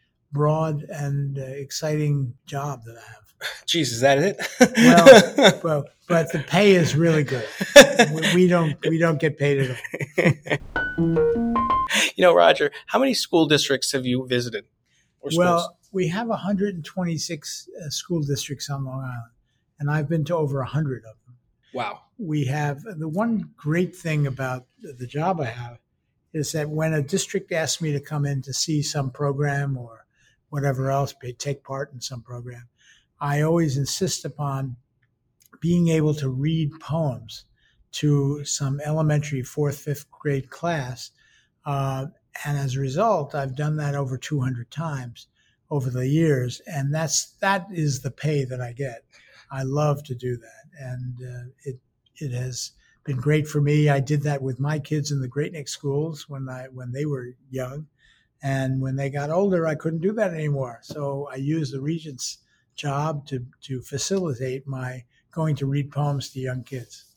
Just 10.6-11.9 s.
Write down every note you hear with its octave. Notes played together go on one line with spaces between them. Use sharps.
F#6
E3
A#4
A#3
C6
C6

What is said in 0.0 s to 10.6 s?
broad and uh, exciting job that I have. Jeez, is that it? well, well, but the pay is really good. We don't we don't get paid at all.